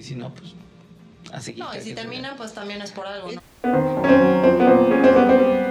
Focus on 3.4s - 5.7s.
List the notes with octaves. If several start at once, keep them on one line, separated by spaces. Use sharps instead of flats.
B3
D#3 C4
F#2
C#4
C4
F#3
F3 C4
B3
A#2 C4
G#3 C#4
C4
G3 B3
C4
G3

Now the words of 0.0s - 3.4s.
Y si no, pues a seguir. No, y si se vea. pues también es por algo, Y ¿no?